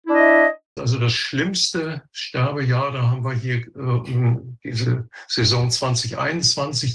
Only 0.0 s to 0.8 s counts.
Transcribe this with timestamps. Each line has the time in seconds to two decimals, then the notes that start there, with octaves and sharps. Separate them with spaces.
0.05 E4
0.09 D4
0.13 D#5
0.18 E5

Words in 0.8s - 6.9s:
also das schlimmste Sterbejahr, da haben wir hier äh, diese Saison 2021,